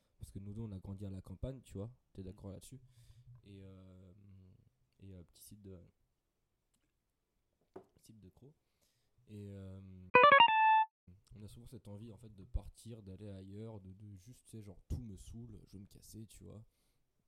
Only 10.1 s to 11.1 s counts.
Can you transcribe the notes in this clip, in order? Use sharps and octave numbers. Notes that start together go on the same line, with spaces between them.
B4
D5
C#5
A#5
A5